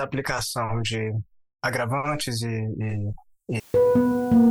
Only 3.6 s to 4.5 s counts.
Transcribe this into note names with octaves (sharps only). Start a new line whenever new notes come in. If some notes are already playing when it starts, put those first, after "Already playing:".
B4
B3
A#3